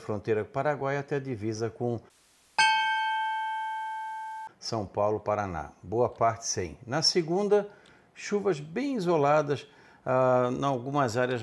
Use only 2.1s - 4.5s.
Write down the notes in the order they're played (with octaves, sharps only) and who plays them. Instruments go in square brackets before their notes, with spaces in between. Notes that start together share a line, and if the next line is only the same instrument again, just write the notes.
[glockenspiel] A5 G6 C#7 E7 G7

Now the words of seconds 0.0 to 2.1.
fronteira com o Paraguai até a divisa com